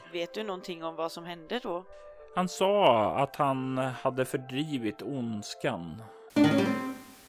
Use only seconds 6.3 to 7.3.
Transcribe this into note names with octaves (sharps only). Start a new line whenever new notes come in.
D4
D#3
C#4
G3
C4